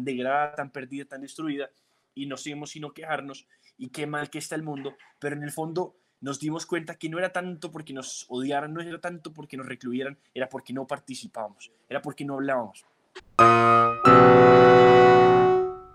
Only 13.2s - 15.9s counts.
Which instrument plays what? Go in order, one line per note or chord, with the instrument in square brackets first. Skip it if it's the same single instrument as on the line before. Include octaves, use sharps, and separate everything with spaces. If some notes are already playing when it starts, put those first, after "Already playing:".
[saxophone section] A#2 [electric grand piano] D#6
[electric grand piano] A#1 C3 E6 [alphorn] F#4 [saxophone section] B4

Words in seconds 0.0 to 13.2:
degradada, tan perdida, tan destruida, y no seguimos sino quejarnos, y qué mal que está el mundo, pero en el fondo nos dimos cuenta que no era tanto porque nos odiaran, no era tanto porque nos recluyeran, era porque no participábamos, era porque no hablábamos.